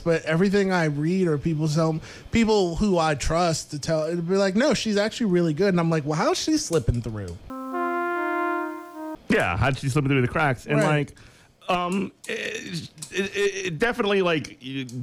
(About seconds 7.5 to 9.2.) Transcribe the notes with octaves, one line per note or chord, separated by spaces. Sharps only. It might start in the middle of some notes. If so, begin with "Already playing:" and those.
Already playing: C4
F4
D#4
D#4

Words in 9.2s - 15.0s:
Yeah, how'd she slip through the cracks? And Right. like, um, it, it, it definitely like